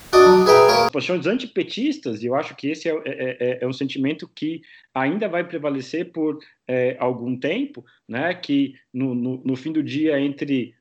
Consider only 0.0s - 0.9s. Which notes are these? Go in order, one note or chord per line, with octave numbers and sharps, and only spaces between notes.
D4 F#4 D5 D#5
F#3
G#4 B4 E5 G5 A#5
A#3 A#4 C#5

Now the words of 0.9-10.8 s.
paixões antipetistas, e eu acho que esse é, é, é, é um sentimento que ainda vai prevalecer por é, algum tempo, né, que no, no, no, fim do dia, entre